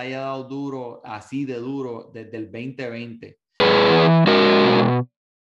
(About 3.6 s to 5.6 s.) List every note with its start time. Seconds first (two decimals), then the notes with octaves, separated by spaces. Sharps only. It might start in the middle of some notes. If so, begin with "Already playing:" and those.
Already playing: G#2 G#4 B4
3.89 E3
4.27 G#3 F#4 A#4
4.65 B2